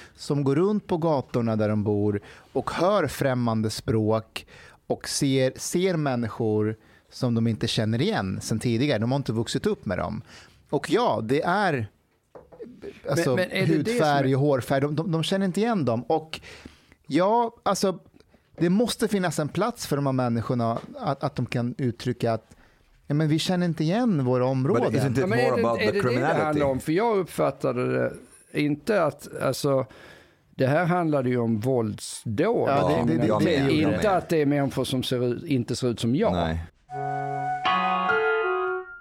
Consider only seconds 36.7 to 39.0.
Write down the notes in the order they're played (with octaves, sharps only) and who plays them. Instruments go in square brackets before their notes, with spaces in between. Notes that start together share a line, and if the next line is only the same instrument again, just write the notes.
[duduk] C#3 [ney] F#5
[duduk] F#3 [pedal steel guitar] F4 G#4 B4 [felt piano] C#6
[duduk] A4 [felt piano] F6
[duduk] F#4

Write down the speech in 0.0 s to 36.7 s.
som går runt på gatorna där de bor och hör främmande språk och ser, ser människor som de inte känner igen sen tidigare. De har inte vuxit upp med dem. Och ja, det är alltså, Men- men är det det hudfärg är- och hårfärg, de, de, de känner inte igen dem. Och ja, alltså det måste finnas en plats för de här människorna att, att de kan uttrycka att ja, men vi känner inte igen våra områden. But isn't it Ja, men är det, about är the det det det handlar om? För jag uppfattade det inte att, alltså, det här handlade ju om våldsdåd. Ja, det- det- det- jag inte att det är människor som ser ut, inte ser ut som jag. Nej.